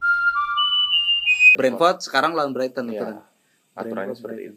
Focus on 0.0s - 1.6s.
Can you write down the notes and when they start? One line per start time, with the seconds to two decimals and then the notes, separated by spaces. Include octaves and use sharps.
0.02 F6
0.35 D6
0.57 F#7
0.92 F7
1.26 D#7